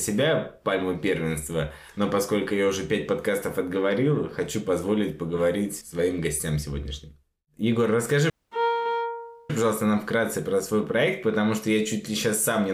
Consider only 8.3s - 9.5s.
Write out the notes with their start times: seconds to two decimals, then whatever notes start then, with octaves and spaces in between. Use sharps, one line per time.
8.54 A#4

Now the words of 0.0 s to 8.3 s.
себя пальму первенства, но поскольку я уже пять подкастов отговорил, хочу позволить поговорить своим гостям сегодняшним. Егор, расскажи,